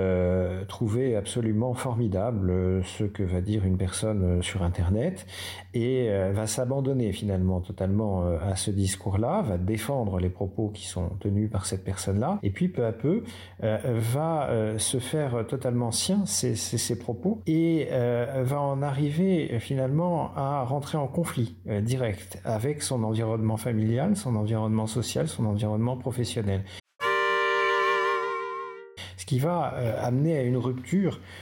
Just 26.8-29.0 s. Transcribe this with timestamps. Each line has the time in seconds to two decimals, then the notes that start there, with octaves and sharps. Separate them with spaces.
27.01 G4 A#4 D5 C6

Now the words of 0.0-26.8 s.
trouver absolument formidable ce que va dire une personne sur Internet et va s'abandonner finalement totalement à ce discours-là, va défendre les propos qui sont tenus par cette personne-là, et puis peu à peu va se faire totalement sien propos et euh, va en arriver euh, finalement à rentrer en conflit euh, direct avec son environnement familial, son environnement social, son environnement professionnel.